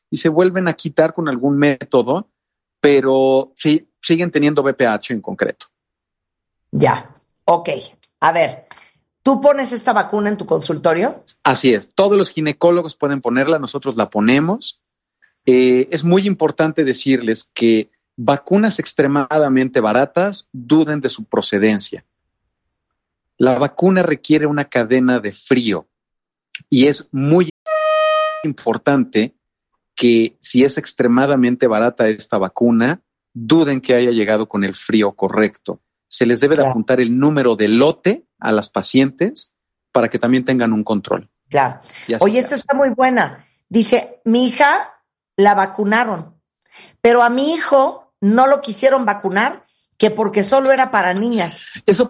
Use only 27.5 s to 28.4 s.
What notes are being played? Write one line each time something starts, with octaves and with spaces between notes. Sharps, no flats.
D#5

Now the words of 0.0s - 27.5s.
y se vuelven a quitar con algún método, pero siguen teniendo BPH en concreto. Ya, ok. A ver, ¿tú pones esta vacuna en tu consultorio? Así es, todos los ginecólogos pueden ponerla, nosotros la ponemos. Eh, es muy importante decirles que vacunas extremadamente baratas duden de su procedencia. La vacuna requiere una cadena de frío y es muy